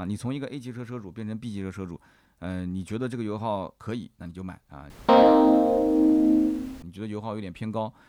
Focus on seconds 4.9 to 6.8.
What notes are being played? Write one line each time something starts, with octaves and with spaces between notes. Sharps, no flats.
A#3 C4 D#4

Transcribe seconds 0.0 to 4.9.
你从一个 A 级车车主变成 B 级车车主，嗯，你觉得这个油耗可以，那你就买啊。